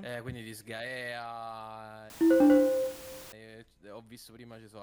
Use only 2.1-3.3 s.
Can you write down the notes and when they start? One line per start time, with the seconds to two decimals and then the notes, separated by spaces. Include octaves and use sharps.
2.21 E4
2.30 C5
2.40 D4
2.50 C5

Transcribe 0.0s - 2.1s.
eh, quindi di Sgaea,